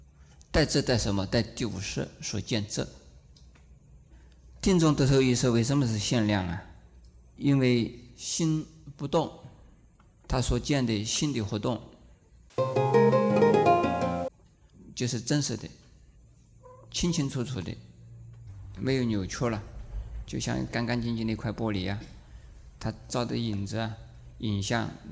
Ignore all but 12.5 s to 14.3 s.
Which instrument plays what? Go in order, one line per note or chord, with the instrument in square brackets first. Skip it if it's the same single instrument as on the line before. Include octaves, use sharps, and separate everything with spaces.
[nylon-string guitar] C3 C5
C3 G#4
G#3 A#4
G#3 C5
D#3
G#4
A#4
F2
G#4
F2 F4
F2 C#4
F3 C4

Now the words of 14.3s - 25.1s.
就是真实的、清清楚楚的，没有扭曲了，就像干干净净的一块玻璃啊。它照的影子啊、影像，